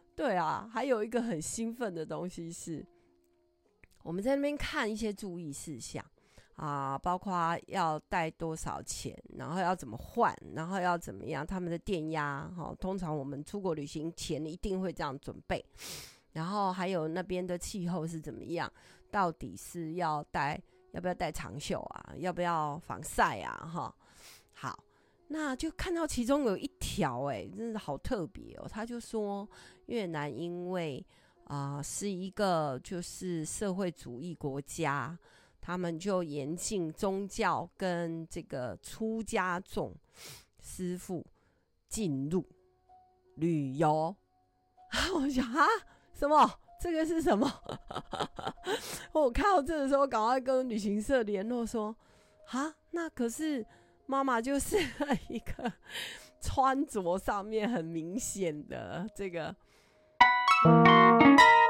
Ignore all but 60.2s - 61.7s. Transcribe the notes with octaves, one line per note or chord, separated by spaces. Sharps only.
F#5 B5
C#6 E6
E3 A#3
F#4 C6
C#4 D#4
A#4 D#5 B5 A#6 B6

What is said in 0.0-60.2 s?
对啊，还有一个很兴奋的东西是。我们在那边看一些注意事项啊，包括要带多少钱，然后要怎么换，然后要怎么样，他们的电压哈，通常我们出国旅行前一定会这样准备，然后还有那边的气候是怎么样，到底是要带要不要带长袖啊，要不要防晒啊哈？好，那就看到其中有一条哎，真的好特别哦，他就说越南因为。啊、是一个就是社会主义国家，他们就严禁宗教跟这个出家众师傅进入旅游。我想啊，什么？这个是什么？我看到这个时候，赶快跟旅行社联络说，啊，那可是妈妈就是一个穿着上面很明显的这个。